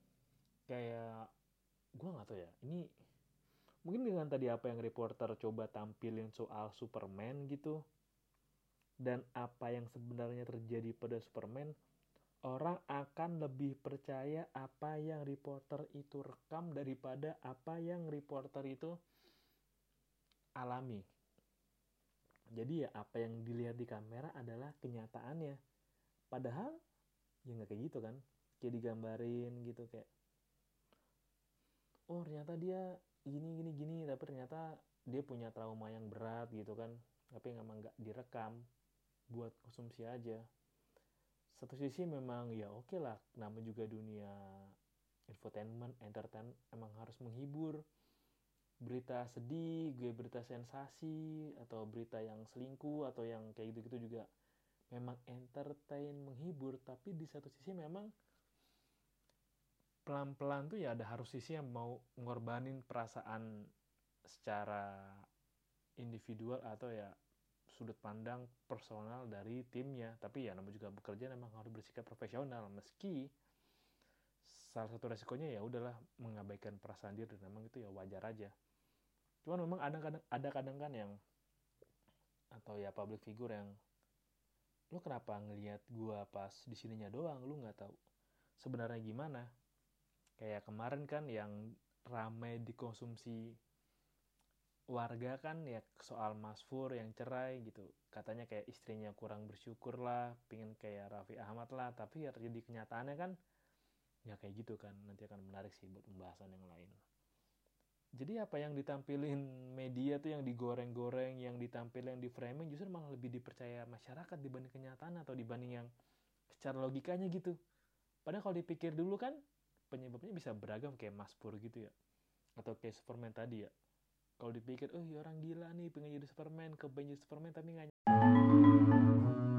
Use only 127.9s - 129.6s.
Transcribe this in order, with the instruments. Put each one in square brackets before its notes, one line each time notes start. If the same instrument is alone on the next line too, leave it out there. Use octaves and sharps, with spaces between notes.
[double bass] A2 [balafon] A3
[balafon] B3
C#4
D4
C#4
B3
[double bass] B2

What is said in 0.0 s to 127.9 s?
Kayak gue nggak tahu ya ini mungkin dengan tadi apa yang reporter coba tampilin soal Superman gitu dan apa yang sebenarnya terjadi pada Superman orang akan lebih percaya apa yang reporter itu rekam daripada apa yang reporter itu alami. Jadi ya apa yang dilihat di kamera adalah kenyataannya. Padahal ya nggak kayak gitu kan. Kayak digambarin gitu kayak. Oh ternyata dia gini gini gini tapi ternyata dia punya trauma yang berat gitu kan. Tapi memang nggak direkam buat konsumsi aja satu sisi memang ya oke okay lah nama juga dunia infotainment entertain emang harus menghibur. Berita sedih gue berita sensasi atau berita yang selingkuh atau yang kayak gitu gitu juga. Memang entertain menghibur tapi di satu sisi memang pelan-pelan tuh ya ada harus sisi yang mau ngorbanin perasaan secara individual atau ya sudut pandang personal dari timnya. Tapi ya namun juga bekerja memang harus bersikap profesional. Meski salah satu resikonya ya udahlah mengabaikan perasaan diri. Dan memang itu ya wajar aja. Cuman memang ada kadang ada kadang kan yang atau ya public figure yang lu kenapa ngelihat gua pas di sininya doang? Lu nggak tahu sebenarnya gimana? Kayak kemarin kan yang ramai dikonsumsi warga kan ya soal Mas Fur yang cerai gitu. Katanya kayak istrinya kurang bersyukur lah pingin kayak Raffi Ahmad lah. Tapi ya terjadi kenyataannya kan ya kayak gitu kan. Nanti akan menarik sih buat pembahasan yang lain. Jadi apa yang ditampilin media tuh yang digoreng-goreng yang ditampilin yang di framing justru malah lebih dipercaya masyarakat dibanding kenyataan atau dibanding yang secara logikanya gitu. Padahal kalau dipikir dulu kan penyebabnya bisa beragam kayak Mas Pur gitu ya. Atau kayak Superman tadi ya kalau dipikir oh ya orang gila nih pengen jadi Superman kepengen jadi Superman tapi nggak